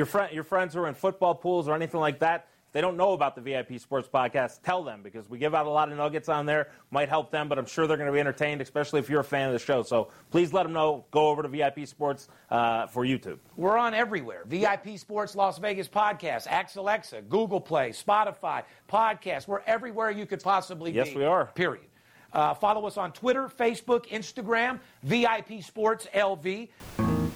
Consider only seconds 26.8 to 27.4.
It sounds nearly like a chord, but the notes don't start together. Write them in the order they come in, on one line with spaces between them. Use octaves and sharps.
A2 E2 D#3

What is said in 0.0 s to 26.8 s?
your, friend, your friends who are in football pools or anything like that, if they don't know about the VIP Sports Podcast, tell them because we give out a lot of nuggets on there. Might help them, but I'm sure they're going to be entertained, especially if you're a fan of the show. So please let them know. Go over to VIP Sports uh, for YouTube. We're on everywhere. VIP Sports Las Vegas Podcast, Axe Alexa, Google Play, Spotify, Podcast. We're everywhere you could possibly Yes, be. we are. Period. Uh, follow us on Twitter, Facebook, Instagram, VIP Sports LV.